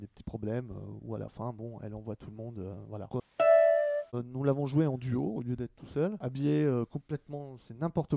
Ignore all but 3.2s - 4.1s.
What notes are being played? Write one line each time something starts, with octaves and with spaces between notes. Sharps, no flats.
D5 E5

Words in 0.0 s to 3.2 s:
des petits problèmes, euh, où à la fin, bon, elle envoie tout le monde. euh, voilà.